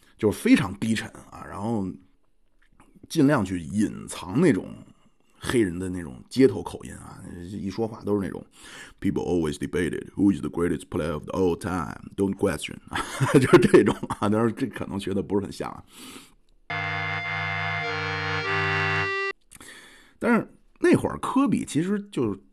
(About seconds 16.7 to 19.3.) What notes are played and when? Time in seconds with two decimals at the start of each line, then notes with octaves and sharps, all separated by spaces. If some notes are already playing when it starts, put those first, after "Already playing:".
Already playing: G2 D#3 F5
17.22 G2 D#3
17.82 G2 D#3 A#4
18.42 G2 D#3 G4